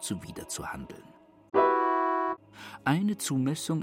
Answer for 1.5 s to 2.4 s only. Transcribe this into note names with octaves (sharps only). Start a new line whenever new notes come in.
E4 F#4 G4 B4 E5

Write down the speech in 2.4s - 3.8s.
Eine Zumessung